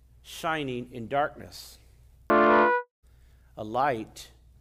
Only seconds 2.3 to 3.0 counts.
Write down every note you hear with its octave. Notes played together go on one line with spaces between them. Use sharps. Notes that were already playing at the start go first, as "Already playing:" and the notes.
Already playing: A3 D4 F4
B4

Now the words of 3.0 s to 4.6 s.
a light